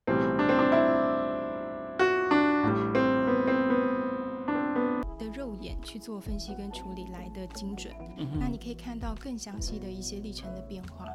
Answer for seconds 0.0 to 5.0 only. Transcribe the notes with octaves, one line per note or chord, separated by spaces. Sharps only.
B1 A2 E3 G3 C4
D4
C4
D4
E4
F#4
D4
A1 A2 G3
C4
B3
C4
B3
D4
C4
B3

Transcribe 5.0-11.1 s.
的肉眼去做分析跟处理来的精准。嗯。那你可以看到更详细的一些历程的变化。